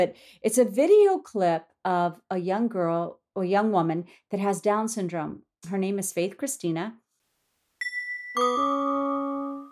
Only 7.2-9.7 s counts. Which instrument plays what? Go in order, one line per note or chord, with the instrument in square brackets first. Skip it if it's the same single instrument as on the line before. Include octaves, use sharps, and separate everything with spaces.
[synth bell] B6
[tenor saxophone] B3 [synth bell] D6 D#6
[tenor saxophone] C#4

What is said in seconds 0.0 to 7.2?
But it's a video clip of a young girl or young woman that has Down syndrome. Her name is Faith Christina,